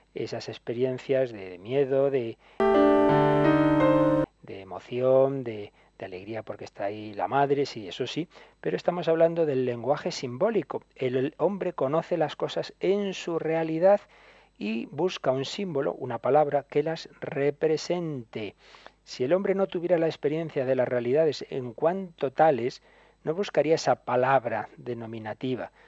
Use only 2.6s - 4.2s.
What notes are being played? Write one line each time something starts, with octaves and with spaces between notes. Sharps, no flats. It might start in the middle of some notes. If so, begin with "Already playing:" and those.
Already playing: A3 G4
D4
D3
D#4
C5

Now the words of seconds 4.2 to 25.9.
emoción, de, de alegría porque está ahí la madre, sí, eso sí, pero estamos hablando del lenguaje simbólico. El hombre conoce las cosas en su realidad y busca un símbolo, una palabra que las represente. Si el hombre no tuviera la experiencia de las realidades en cuanto tales, no buscaría esa palabra denominativa,